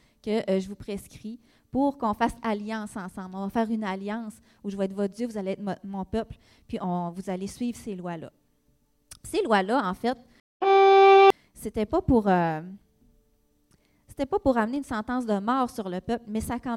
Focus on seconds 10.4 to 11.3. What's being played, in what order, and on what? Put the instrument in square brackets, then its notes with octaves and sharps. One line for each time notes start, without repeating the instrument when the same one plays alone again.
[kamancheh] G4